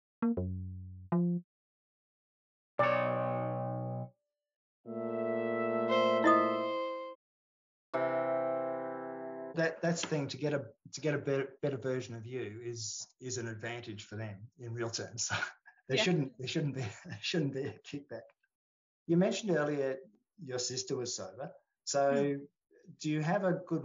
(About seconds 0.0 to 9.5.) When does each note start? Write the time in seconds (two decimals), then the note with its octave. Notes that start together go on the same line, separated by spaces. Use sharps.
0.22 A#3
0.37 F#2
1.12 F3
2.79 B1 C#5 D5
4.87 A#2 A3 E5
5.89 C5
6.24 E4 C5 D#5 D#6
7.94 C3 E3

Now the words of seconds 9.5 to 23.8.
that that's the thing to get a to get a better better version of you is is an advantage for them in real terms. So there yeah. shouldn't there shouldn't be shouldn't be a kickback. You mentioned earlier your sister was sober. So mm. do you have a good